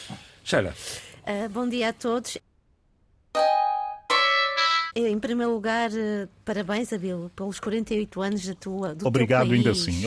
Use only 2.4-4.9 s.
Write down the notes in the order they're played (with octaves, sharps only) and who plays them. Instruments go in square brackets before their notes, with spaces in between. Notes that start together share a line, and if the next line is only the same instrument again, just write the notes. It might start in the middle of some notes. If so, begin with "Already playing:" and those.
[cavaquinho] D#5 G5 G#5
[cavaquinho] C#5 D5 C6 [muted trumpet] E5
[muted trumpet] E4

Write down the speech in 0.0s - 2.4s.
Sheila. Uh, bom dia a todos.